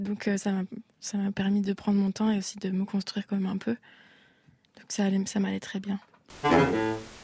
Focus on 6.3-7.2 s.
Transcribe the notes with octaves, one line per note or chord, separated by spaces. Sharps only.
D3
E2
C#3
F#2
A2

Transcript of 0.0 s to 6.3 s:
Donc euh, ça m'a ça m'a permis de prendre mon temps et aussi de me construire quand même un peu. Donc ça allait, ça m'allait très bien.